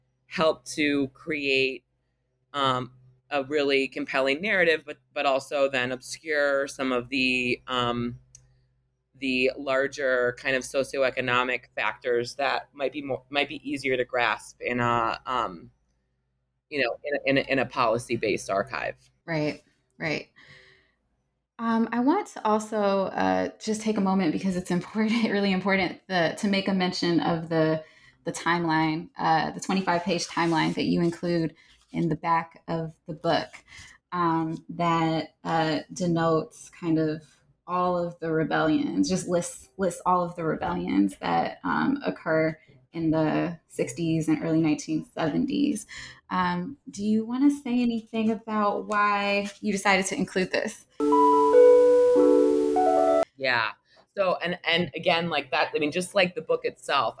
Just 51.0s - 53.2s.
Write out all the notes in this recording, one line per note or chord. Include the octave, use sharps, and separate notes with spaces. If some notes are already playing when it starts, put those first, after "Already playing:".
Already playing: D4 A4
B5
A4
B4
D4 F#4 A4
F#5
E5
D5
E5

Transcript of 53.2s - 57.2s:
Yeah. So and and again, like that. I mean, just like the book itself.